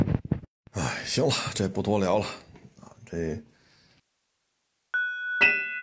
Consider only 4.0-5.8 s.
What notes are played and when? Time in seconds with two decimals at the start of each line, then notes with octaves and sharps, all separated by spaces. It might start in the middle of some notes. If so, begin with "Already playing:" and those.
4.94 F#6
5.41 B6 D#7 E7